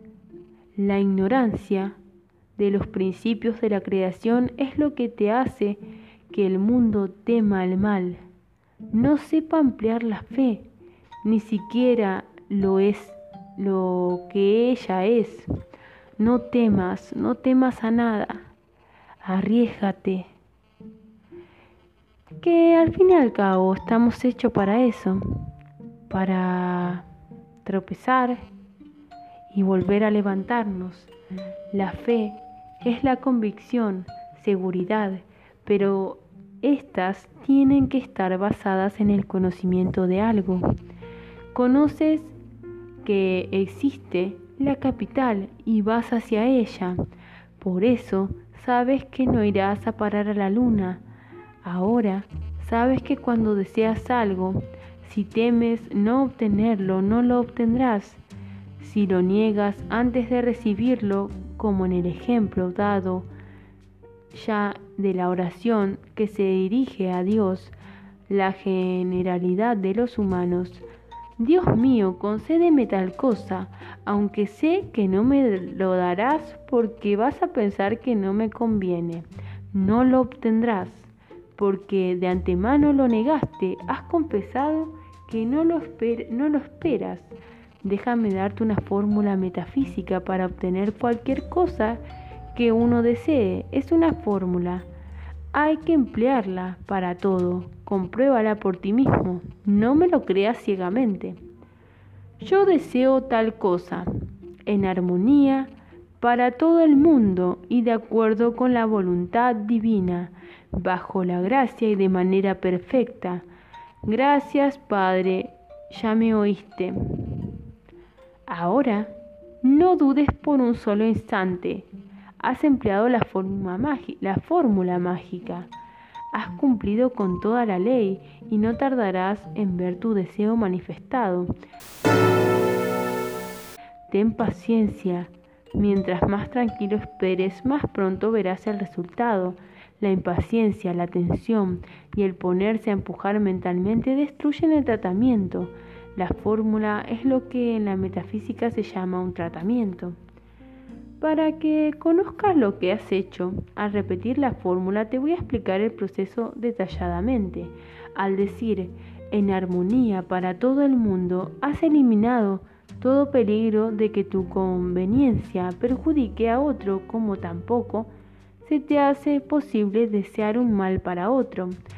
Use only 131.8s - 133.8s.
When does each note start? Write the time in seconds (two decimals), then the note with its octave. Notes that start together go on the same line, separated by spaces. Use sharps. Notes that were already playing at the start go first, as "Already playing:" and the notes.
132.05 A1 B2 F#3 A4